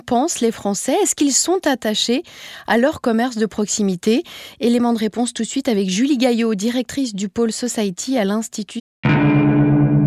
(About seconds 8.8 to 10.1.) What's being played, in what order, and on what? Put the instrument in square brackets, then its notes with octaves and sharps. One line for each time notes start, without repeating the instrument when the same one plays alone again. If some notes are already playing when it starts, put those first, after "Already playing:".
[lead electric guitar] C#2 D3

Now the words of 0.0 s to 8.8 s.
pensent les Français. Est-ce qu'ils sont attachés à leur commerce de proximité? Élément de réponse tout de suite avec Julie Gaillot, directrice du pôle Society à l'Institut